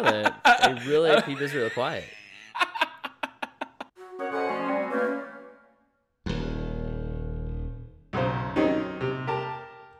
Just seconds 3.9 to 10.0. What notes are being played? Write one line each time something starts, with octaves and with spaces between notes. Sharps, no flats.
F#4
C#4 A#4 C#5 F#5 C#6 D#6
B2 A4 C5 F#5 G#5 C6
F3 A3 C#4 D5 C6 C#6 C7
G3 C4 F#4 D5 G5 C#6 C#7
E3 A3 A#3 C#4 B4 C#5
D#1 D#2
B1 F#2 C#3 C5
D#3 F#3 C4 C#4 D#4
C3
G4 A#4 A5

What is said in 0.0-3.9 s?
that. They really keep Israel quiet.